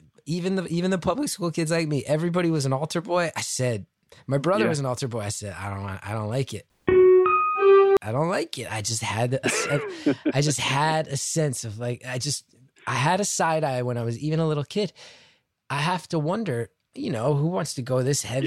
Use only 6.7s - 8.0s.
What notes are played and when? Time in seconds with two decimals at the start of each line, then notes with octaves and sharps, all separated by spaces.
6.89 F#4
7.26 D#6
7.58 G4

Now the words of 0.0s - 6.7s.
even the even the public school kids like me, everybody was an altar boy. I said, my brother Yeah. was an altar boy. I said, I don't, want- I don't like it.